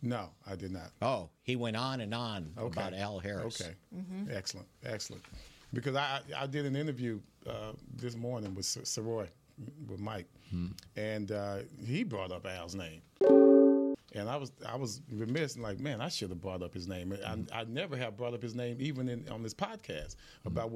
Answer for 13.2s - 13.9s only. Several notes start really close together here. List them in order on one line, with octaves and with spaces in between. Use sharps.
G4 C#5 A4 C#4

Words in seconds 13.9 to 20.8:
And I was I was remiss and like, man, I should have brought up his name. I, I never have brought up his name even in, on this podcast about mm-hmm.